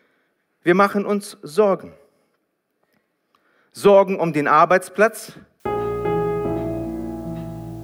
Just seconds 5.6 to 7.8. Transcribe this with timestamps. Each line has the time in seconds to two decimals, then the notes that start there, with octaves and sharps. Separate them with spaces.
5.65 A#1 G#4
6.05 E3 G#4
6.45 A#1 E4
6.85 A#2
7.24 E3